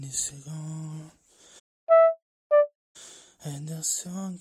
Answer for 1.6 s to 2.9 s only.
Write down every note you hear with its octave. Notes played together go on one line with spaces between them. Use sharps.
E5
D5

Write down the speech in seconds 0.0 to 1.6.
this song.